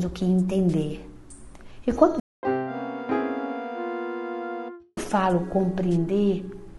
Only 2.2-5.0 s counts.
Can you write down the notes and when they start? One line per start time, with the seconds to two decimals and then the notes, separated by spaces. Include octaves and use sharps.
2.43 C3 G4 C5
2.67 A#3 B3 C#4 F5
3.09 C4 C#4 E4 G#4
3.73 F4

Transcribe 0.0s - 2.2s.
do que entender. E quando